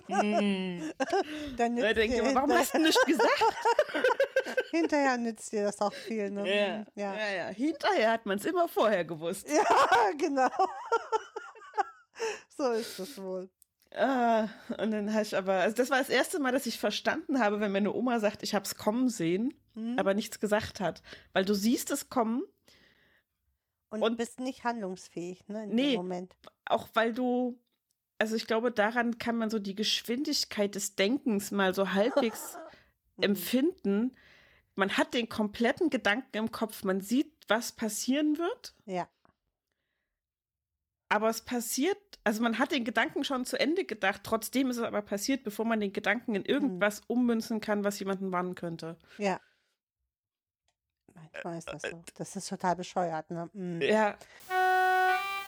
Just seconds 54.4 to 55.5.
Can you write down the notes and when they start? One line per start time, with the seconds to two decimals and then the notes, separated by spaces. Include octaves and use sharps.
54.49 F#4
55.07 G4